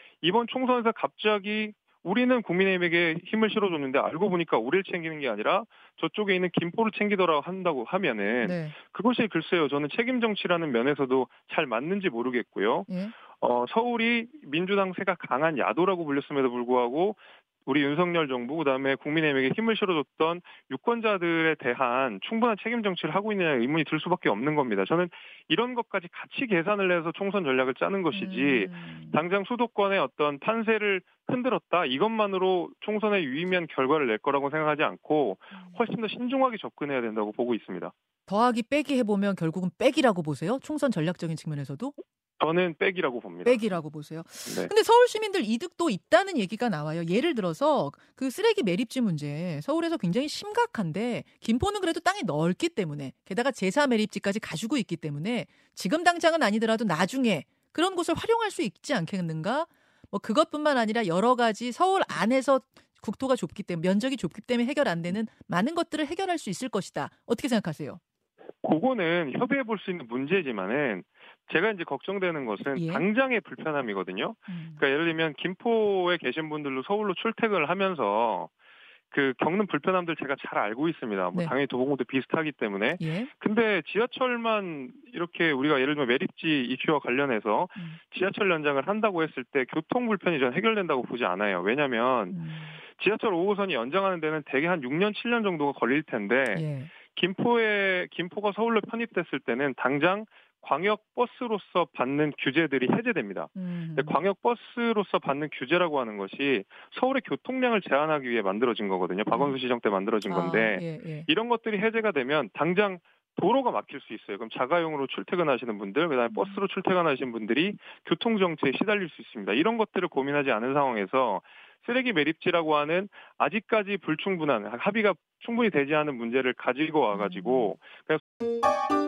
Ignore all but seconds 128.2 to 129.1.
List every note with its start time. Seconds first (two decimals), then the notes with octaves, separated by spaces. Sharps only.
128.40 A#3
128.63 D5 D#5 G5 G#5 C#6 D6
128.90 D4 G4 D6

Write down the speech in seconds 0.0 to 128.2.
이번 총선에서 갑자기 우리는 국민의힘에게 힘을 실어줬는데 알고 보니까 우리를 챙기는 게 아니라 저쪽에 있는 김포를 챙기더라 한다고 하면은 네. 그것이 글쎄요 저는 책임 정치라는 면에서도 잘 맞는지 모르겠고요. 예? 어, 서울이 민주당 세가 강한 야도라고 불렸음에도 불구하고 우리 윤석열 정부 그다음에 국민의힘에게 힘을 실어줬던 유권자들에 대한 충분한 책임 정치를 하고 있느냐 의문이 들 수밖에 없는 겁니다. 저는 이런 것까지 같이 계산을 해서 총선 전략을 짜는 것이지 음. 당장 수도권의 어떤 판세를 흔들었다 이것만으로 총선에 유의미한 결과를 낼 거라고 생각하지 않고 음. 훨씬 더 신중하게 접근해야 된다고 보고 있습니다. 더하기 빼기 해보면 결국은 빼기라고 보세요? 총선 전략적인 측면에서도? 저는 백이라고 봅니다. 백이라고 보세요. 네. 근데 서울 시민들 이득도 있다는 얘기가 나와요. 예를 들어서 그 쓰레기 매립지 문제 서울에서 굉장히 심각한데 김포는 그래도 땅이 넓기 때문에 게다가 제사 매립지까지 가지고 있기 때문에 지금 당장은 아니더라도 나중에 그런 곳을 활용할 수 있지 않겠는가? 뭐 그것뿐만 아니라 여러 가지 서울 안에서 국토가 좁기 때문에 면적이 좁기 때문에 해결 안 되는 많은 것들을 해결할 수 있을 것이다. 어떻게 생각하세요? 그거는 협의해 볼수 있는 문제지만은 제가 이제 걱정되는 것은 예? 당장의 불편함이거든요. 음. 그러니까 예를 들면 김포에 계신 분들로 서울로 출퇴근을 하면서 그 겪는 불편함들 제가 잘 알고 있습니다. 뭐 네. 당연히 도봉구도 비슷하기 때문에. 예? 근데 지하철만 이렇게 우리가 예를 들면 매립지 이슈와 관련해서 음. 지하철 연장을 한다고 했을 때 교통 불편이 전 해결된다고 보지 않아요. 왜냐하면 음. 지하철 5호선이 연장하는 데는 대개 한 6년 7년 정도가 걸릴 텐데 예. 김포에 김포가 서울로 편입됐을 때는 당장 광역 버스로서 받는 규제들이 해제됩니다. 음. 광역 버스로서 받는 규제라고 하는 것이 서울의 교통량을 제한하기 위해 만들어진 거거든요. 음. 박원순 시정 때 만들어진 아, 건데 아, 예, 예. 이런 것들이 해제가 되면 당장 도로가 막힐 수 있어요. 그럼 자가용으로 출퇴근하시는 분들, 그다음에 음. 버스로 출퇴근하시는 분들이 교통 정체에 시달릴 수 있습니다. 이런 것들을 고민하지 않은 상황에서 쓰레기 매립지라고 하는 아직까지 불충분한 합의가 충분히 되지 않은 문제를 가지고 와가지고 음. 그냥